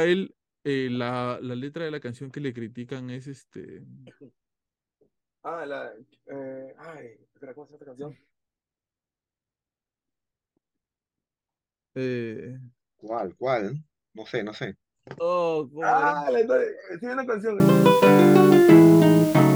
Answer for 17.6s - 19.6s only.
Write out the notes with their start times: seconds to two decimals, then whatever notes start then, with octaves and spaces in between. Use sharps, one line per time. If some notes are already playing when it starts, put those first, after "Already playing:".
Already playing: C#3 E3 G3
17.69 C5
17.86 B4
18.02 D3 G3 B4
18.19 F4
18.36 F#4
18.52 F4
18.69 A2 E3 G#3 E4
19.02 D#4
19.35 C#3 F#3 A3 D#4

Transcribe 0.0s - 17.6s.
él eh, la, la letra de la canción que le critican es este... Ah, la. eh, ay, espera, ¿cómo se llama esta canción? eh, ¿Cuál, cuál? No sé, no sé. Oh. Ah, la, una canción.